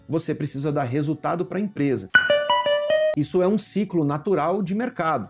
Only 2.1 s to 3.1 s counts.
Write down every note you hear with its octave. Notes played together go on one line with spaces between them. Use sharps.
F#6
D5
B5
D5
D#5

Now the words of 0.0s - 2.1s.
você precisa dar resultado para a empresa.